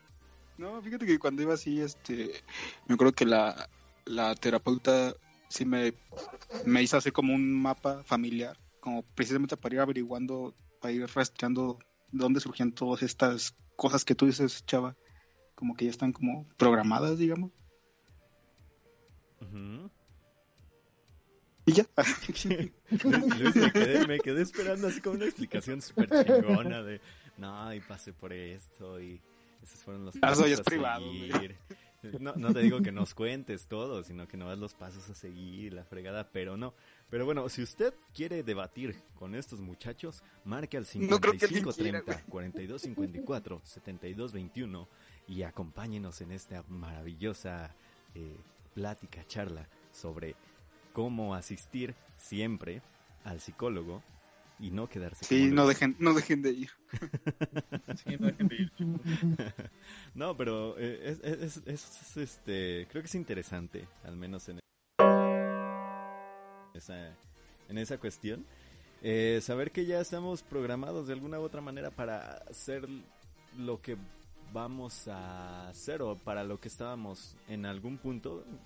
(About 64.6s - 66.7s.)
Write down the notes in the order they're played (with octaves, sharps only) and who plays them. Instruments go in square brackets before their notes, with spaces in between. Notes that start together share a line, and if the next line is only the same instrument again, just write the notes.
[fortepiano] G3 C#6 [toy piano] B4 C#5 D#5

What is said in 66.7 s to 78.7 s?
esa, en esa cuestión, eh, saber que ya estamos programados de alguna u otra manera para hacer lo que vamos a hacer o para lo que estábamos en algún punto